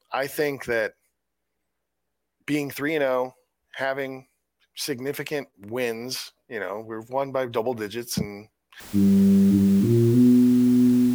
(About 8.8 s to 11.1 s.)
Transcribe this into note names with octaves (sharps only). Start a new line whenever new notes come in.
G2
G2
A#2
B2